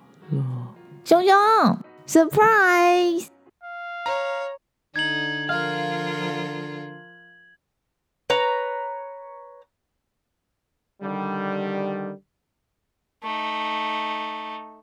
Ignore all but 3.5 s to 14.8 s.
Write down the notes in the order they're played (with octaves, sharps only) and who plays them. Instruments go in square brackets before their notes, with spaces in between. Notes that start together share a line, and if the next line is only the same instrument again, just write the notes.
[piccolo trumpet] F5
[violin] C#5 [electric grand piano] A#5
[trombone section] D3 [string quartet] D#4 [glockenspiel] G#6 F#7
[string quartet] F3 F4 A#4 [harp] F5
[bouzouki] B4 C#5 A#5
[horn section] D3 D#3 G3
[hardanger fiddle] A3 D#4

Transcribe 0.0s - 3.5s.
了。熊熊，surprise！